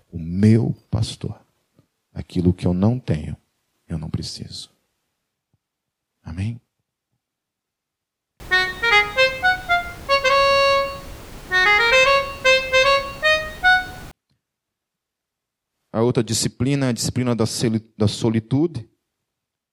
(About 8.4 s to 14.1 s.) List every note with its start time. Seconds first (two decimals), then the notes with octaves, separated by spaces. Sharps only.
8.52 F#4
8.83 A#4
8.91 G#4
9.17 C5
9.44 F#5
9.69 F5
10.09 C#5
10.24 C5
10.30 C#5
11.52 F#4
11.66 G#4
11.79 A#4
11.92 C5
12.06 C#5
12.45 C5
12.73 C5
12.84 C#5
13.24 D#5
13.64 F#5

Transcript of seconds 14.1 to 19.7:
A outra disciplina é a disciplina da solitude.